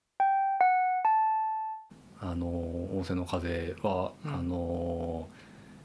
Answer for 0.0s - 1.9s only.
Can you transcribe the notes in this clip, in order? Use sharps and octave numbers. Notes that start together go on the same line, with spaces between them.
G5
F#5
A5